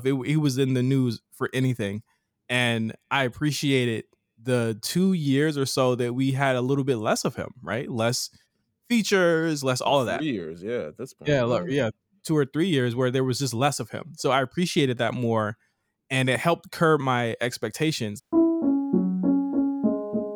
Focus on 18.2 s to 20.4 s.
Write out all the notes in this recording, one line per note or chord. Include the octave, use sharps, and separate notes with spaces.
E4
C#4
F#3
C#4
C#4
G#3
G#3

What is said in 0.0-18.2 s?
It, he was in the news for anything, and I appreciated the two years or so that we had a little bit less of him, right? Less features, less all of that. Three years, yeah. That's yeah, like, yeah, two or three years where there was just less of him. So I appreciated that more, and it helped curb my expectations.